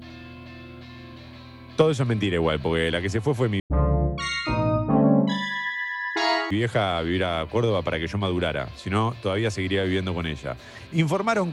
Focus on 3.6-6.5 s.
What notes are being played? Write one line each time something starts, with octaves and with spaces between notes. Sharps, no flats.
C#2 D3 F3
C#6 F6 A#6 C7
A1 B2 D#4 D#6
D3 G3 A3 C4 C#4
B5 G#6 A6
E4 G#4 F5 A#5 B5 C#6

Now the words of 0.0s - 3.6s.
Todo eso es mentira igual, porque la que se fue fue mi